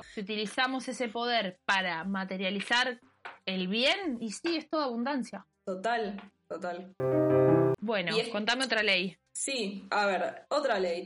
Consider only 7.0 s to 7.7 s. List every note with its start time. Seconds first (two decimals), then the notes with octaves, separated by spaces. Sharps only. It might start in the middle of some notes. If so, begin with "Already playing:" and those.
Already playing: C3
7.11 D#4
7.30 C3
7.48 E3